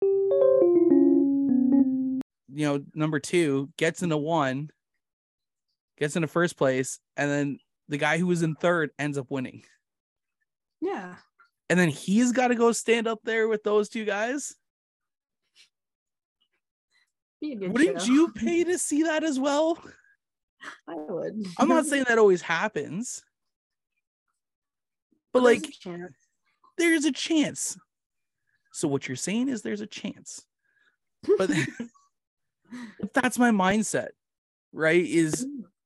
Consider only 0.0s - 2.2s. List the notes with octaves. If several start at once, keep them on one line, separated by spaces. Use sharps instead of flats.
G4
C#5
C5
F4
E4
C#4
B3
C#4
C4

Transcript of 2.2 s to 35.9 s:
you know, number two, gets into one, gets into first place, and then the guy who was in third ends up winning. Yeah. And then he's got to go stand up there with those two guys. A Wouldn't you pay to see that as well? I would. I'm not saying that always happens, but there's like a there's a chance. So what you're saying is there's a chance. But that's my mindset, right? Is hmm.